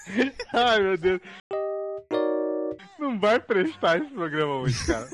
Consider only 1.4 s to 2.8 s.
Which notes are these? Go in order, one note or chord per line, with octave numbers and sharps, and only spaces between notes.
G4 D#5
D#4 F#4 A#4 C#5 D5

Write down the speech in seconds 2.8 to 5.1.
Não vai prestar esse programa hoje, cara.